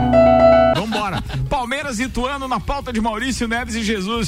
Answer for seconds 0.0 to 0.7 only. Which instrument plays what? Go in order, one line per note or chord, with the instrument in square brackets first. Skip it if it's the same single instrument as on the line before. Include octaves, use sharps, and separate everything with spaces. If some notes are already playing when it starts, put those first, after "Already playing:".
Already playing: [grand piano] C#2 B2 F#5
E5
F#5
E5
F#5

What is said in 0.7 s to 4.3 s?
Vambora. Palmeiras e Ituano na pauta de Maurício Neves e Jesus.